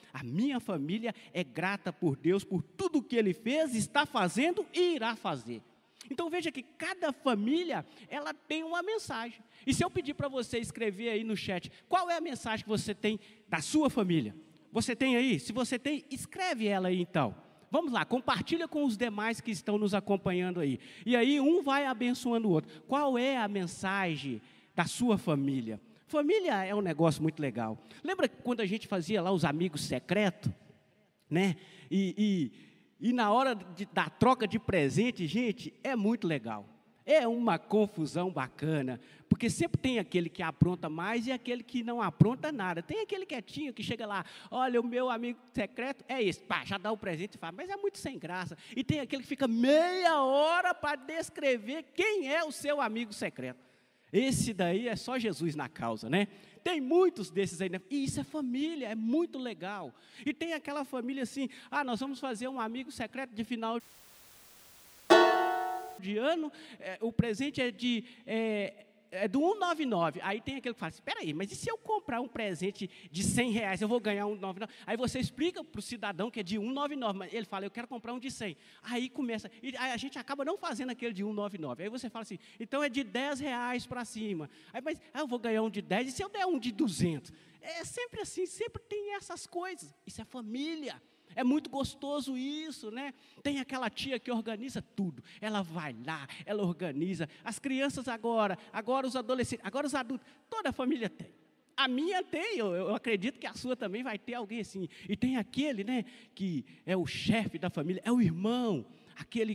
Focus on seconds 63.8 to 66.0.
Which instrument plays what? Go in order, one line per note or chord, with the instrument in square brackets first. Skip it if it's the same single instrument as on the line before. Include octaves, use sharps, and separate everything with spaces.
[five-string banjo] F4 F#4 A4 A#4 E5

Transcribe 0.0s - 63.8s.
a minha família é grata por Deus por tudo que ele fez, está fazendo e irá fazer. Então veja que cada família ela tem uma mensagem. E se eu pedir para você escrever aí no chat, qual é a mensagem que você tem da sua família? Você tem aí? Se você tem, escreve ela aí então. Vamos lá, compartilha com os demais que estão nos acompanhando aí. E aí um vai abençoando o outro. Qual é a mensagem da sua família? Família é um negócio muito legal. Lembra quando a gente fazia lá os amigos secretos? Né? E, e, e na hora de, da troca de presente, gente, é muito legal. É uma confusão bacana, porque sempre tem aquele que apronta mais e aquele que não apronta nada. Tem aquele quietinho que chega lá, olha, o meu amigo secreto é esse, pá, já dá o presente e fala, mas é muito sem graça. E tem aquele que fica meia hora para descrever quem é o seu amigo secreto. Esse daí é só Jesus na causa, né? Tem muitos desses aí, né? e isso é família, é muito legal. E tem aquela família assim: ah, nós vamos fazer um amigo secreto de final